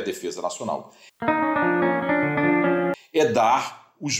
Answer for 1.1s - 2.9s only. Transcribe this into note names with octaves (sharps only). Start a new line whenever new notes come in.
A#3
D#4
C#4
D4
F3
A#3 C#4
C#4
D4
D3
D4
F3
F3 C#4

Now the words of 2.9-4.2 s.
É dar os